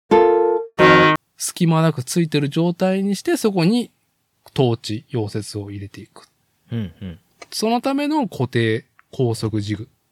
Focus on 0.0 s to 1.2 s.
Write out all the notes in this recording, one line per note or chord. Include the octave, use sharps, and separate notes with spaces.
F4 A4 A#4
F2 D#3 F#4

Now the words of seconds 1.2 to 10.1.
隙間なくついてる状態にして、そこにトーチ、溶接を入れていく。うんうん。そのための固定高速ジグ